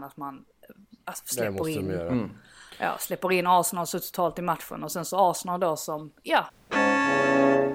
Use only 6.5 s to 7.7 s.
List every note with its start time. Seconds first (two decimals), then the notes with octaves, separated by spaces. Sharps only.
6.71 G#2 C#4 A5
7.05 E2 G2 C#3